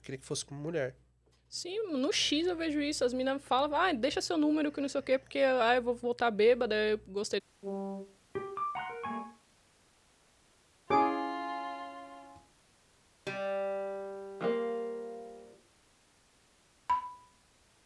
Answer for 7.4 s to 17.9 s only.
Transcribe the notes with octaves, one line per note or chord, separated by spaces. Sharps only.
G3
G4
D6
F#5 A#5 C6 F#6
A#4
G3 A3 A#3 G#5 C#6
C#4 E4 F4 G#4 D6
G3
F3 A3 A#3
B5